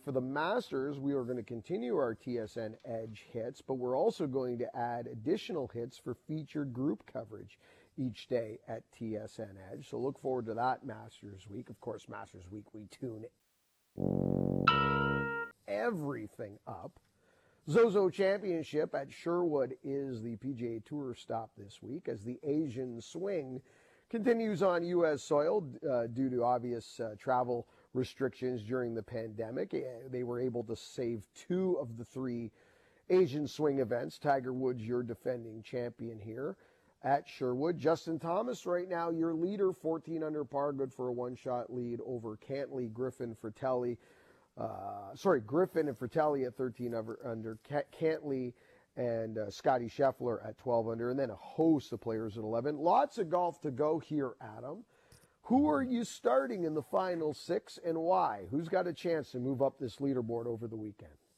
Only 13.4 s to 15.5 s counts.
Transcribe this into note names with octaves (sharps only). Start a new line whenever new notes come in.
F#1
C#2 A#4 B5 E6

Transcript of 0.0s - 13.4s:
For the Masters, we are going to continue our TSN Edge hits, but we're also going to add additional hits for featured group coverage each day at TSN Edge. So look forward to that Masters week. Of course, Masters week, we tune